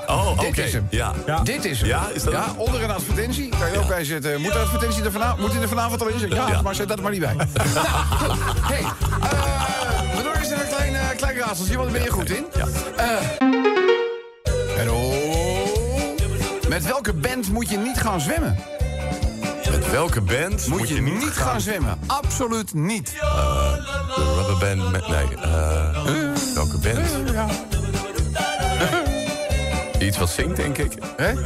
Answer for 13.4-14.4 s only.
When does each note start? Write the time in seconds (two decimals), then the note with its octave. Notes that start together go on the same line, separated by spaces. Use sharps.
13.41 C4
13.53 A#4
13.64 G#4
13.76 F#4
13.88 A#4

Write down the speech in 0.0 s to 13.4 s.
Ja. Oh, Dit oké. is hem. Ja. Ja. Dit is hem. Ja, is dat ja, onder een advertentie. Kan je ook bij zetten. Moet de advertentie er vanavond, moet die er vanavond al in zitten? Ja, Ja. maar zet dat er maar niet bij. nou. Hey, eh, we doen eens een klein, eh, klein raadseltje, want daar ben je goed in. Ja. Eh,